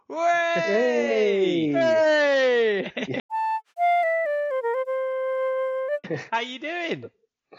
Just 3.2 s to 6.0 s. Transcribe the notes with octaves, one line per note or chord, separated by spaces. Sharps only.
A5
F5
E5
D5
C5
A#4
C5
C5
D5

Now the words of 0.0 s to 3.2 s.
Way! Hey!